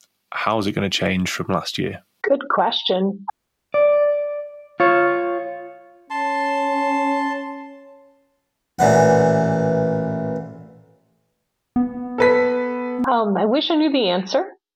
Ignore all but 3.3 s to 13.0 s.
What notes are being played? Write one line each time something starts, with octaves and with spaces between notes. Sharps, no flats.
D5
F4 C#5
C#4 A5 C6
A1 A#2 E3 F#5
B3
A4 B4 B6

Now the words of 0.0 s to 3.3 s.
how is it going to change from last year? Good question.